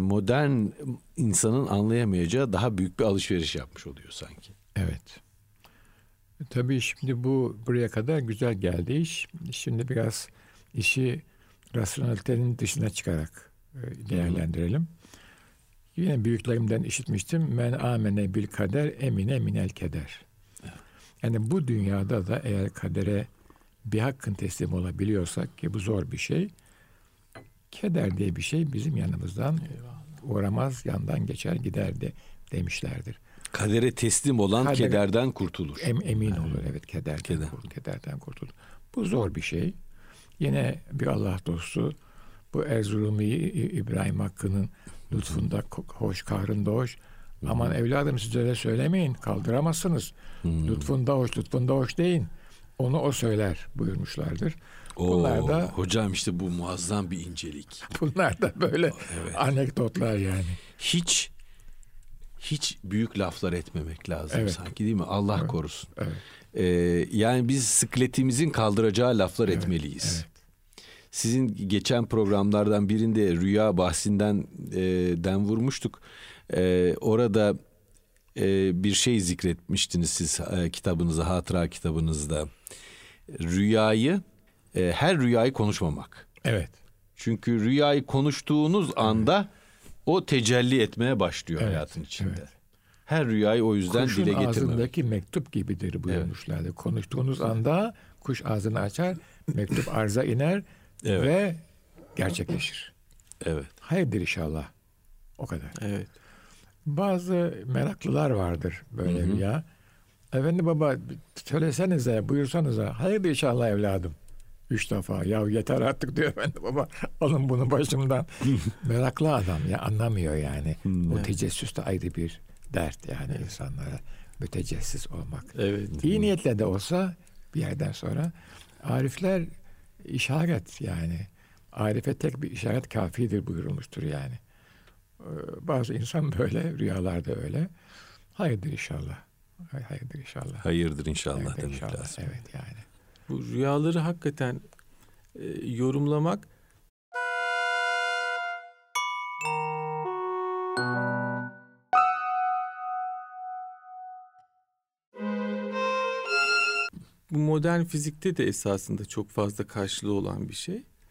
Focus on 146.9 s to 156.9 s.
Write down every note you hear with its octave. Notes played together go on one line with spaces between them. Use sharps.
B4 F5
B5 D6 C#7
D#3 A#5 E7
F#4
B2 F#4 F#6
G3
F#5 D#6 E6
G#3 B4 C5
A#4 C5
G#4 F5 F6 E7